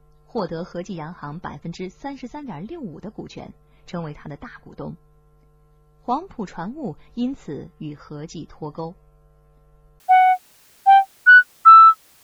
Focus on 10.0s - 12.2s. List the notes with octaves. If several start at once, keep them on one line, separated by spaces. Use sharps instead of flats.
F#5
G5
F#6
E6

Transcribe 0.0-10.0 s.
获得和记洋行百分之三十三点六五的股权。成为他的大股东，黄埔船务因此与和记脱钩。